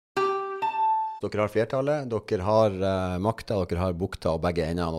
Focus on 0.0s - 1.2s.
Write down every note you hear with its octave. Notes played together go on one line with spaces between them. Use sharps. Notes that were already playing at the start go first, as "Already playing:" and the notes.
G4
A5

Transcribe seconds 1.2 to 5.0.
Dere har flertallet, dere har uh, makta, dere har bukta og begge endene.